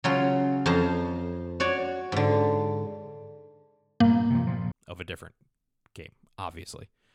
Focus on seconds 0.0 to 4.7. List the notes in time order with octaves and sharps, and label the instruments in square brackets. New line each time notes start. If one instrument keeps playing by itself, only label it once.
[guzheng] C#3 F#3 F4
F2 C5 F5 A5 A#5
F#4 C#5 D5
G#2 D3
[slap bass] G2 A#2 [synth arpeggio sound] A#3
[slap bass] C3 F3
A#2 F3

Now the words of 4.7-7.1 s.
of a different game, obviously.